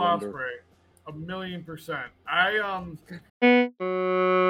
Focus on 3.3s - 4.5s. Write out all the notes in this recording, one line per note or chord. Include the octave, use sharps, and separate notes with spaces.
B3
F#3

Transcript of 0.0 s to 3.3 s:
Ospreay, a million percent. I um,